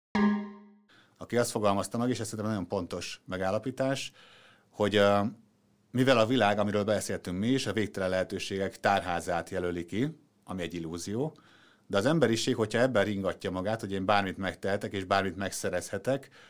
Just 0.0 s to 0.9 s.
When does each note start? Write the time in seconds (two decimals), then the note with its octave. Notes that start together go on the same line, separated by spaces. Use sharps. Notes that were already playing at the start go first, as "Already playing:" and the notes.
0.15 G#3 G4 A#5 C6 G#6 B6